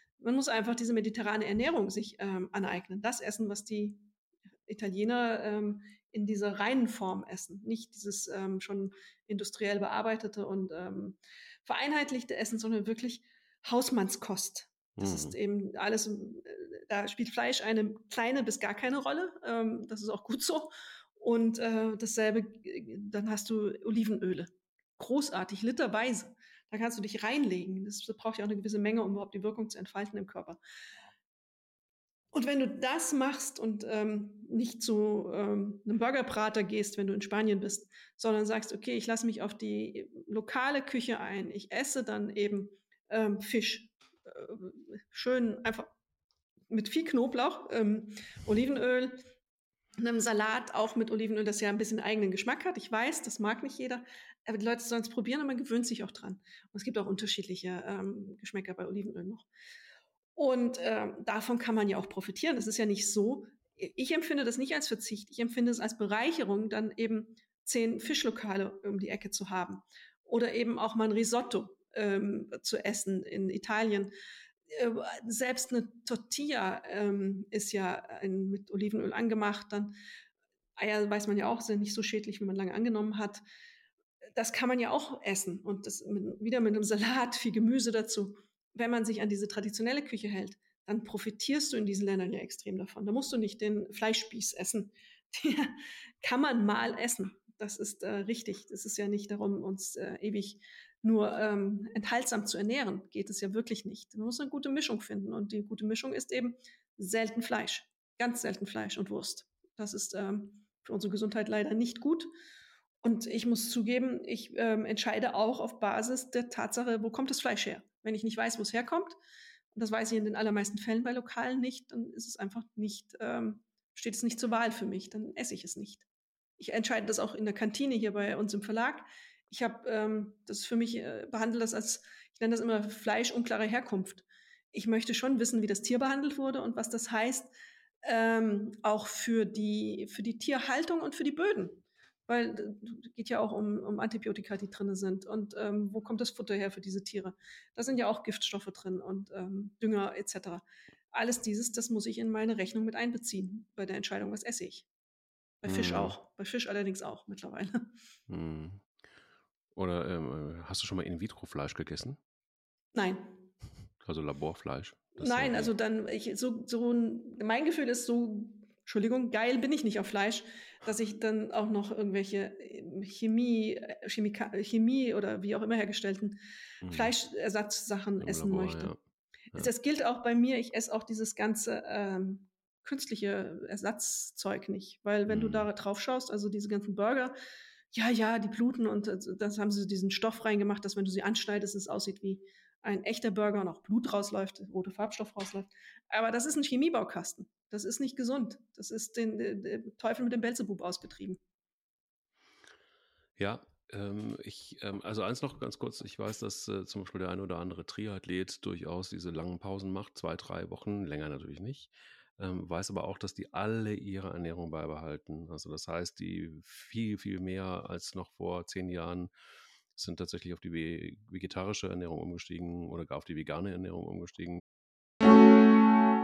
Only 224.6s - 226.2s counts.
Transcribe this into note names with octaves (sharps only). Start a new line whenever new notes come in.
A3 C#4 F#4